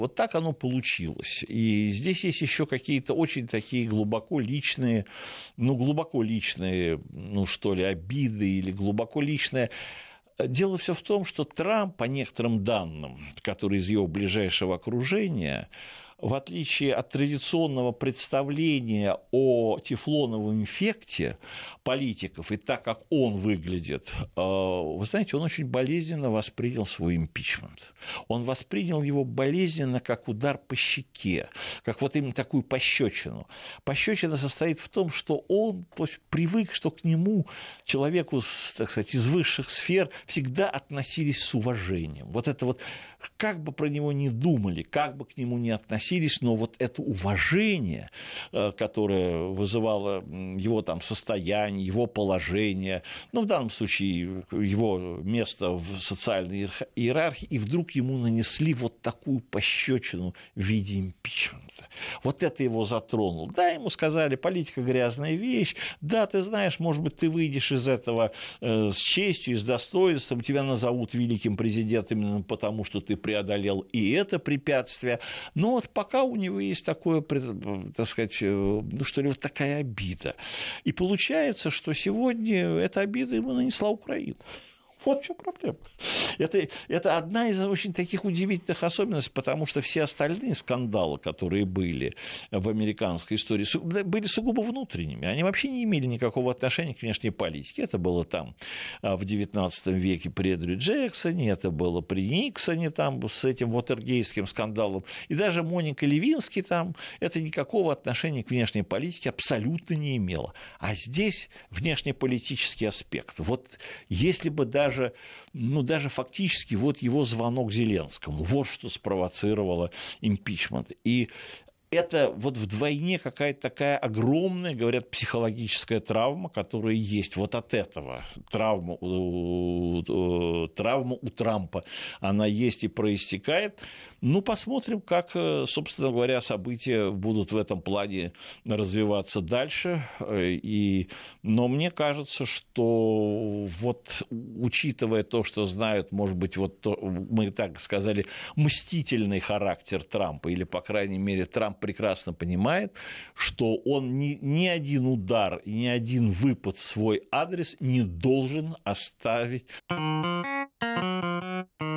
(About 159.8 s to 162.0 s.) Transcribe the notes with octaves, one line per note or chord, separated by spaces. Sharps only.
F3
D#3
F3
C#4
A#3
F3
F#3
F3
F#3
D#3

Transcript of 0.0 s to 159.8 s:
Вот так оно получилось. И здесь есть еще какие-то очень такие глубоко личные, ну, глубоко личные, ну, что ли, обиды или глубоко личное Дело все в том, что Трамп, по некоторым данным, которые из его ближайшего окружения, в отличие от традиционного представления о тефлоновом эффекте политиков и так, как он выглядит, э, вы знаете, он очень болезненно воспринял свой импичмент. Он воспринял его болезненно как удар по щеке, как вот именно такую пощечину. Пощечина состоит в том, что он привык, что к нему, человеку, так сказать, из высших сфер, всегда относились с уважением. Вот это вот как бы про него ни думали, как бы к нему ни относились, но вот это уважение, э, которое вызывало его там состояние, его положение, ну, в данном случае его место в социальной иерархии, и вдруг ему нанесли вот такую пощечину в виде импичмента. Вот это его затронуло. Да, ему сказали, политика грязная вещь, да, ты знаешь, может быть, ты выйдешь из этого э, с честью с достоинством, тебя назовут великим президентом именно потому, что ты преодолел и это препятствие. Но вот пока у него есть такое, так сказать, э, ну что ли, вот такая обида. И получается, что сегодня эта обида ему нанесла Украина. Вот в чем проблема. Это, это одна из очень таких удивительных особенностей, потому что все остальные скандалы, которые были в американской истории, были сугубо внутренними. Они вообще не имели никакого отношения к внешней политике. Это было там а, в XIX веке при Эдрю Джексоне, это было при Никсоне там, с этим вотергейским скандалом. И даже Моника Левинский там, это никакого отношения к внешней политике абсолютно не имело. А здесь внешнеполитический аспект. Вот если бы даже даже, ну, даже фактически вот его звонок Зеленскому. Вот что спровоцировало импичмент. И это вот вдвойне какая-то такая огромная, говорят, психологическая травма, которая есть вот от этого. Травма, травма у Трампа, она есть и проистекает. Ну, посмотрим, как, э, собственно говоря, события будут в этом плане развиваться дальше. Э, и... Но мне кажется, что вот учитывая то, что знают, может быть, вот то, мы так сказали, мстительный характер Трампа, или, по крайней мере, Трамп прекрасно понимает, что он ни, ни один удар ни один выпад в свой адрес не должен оставить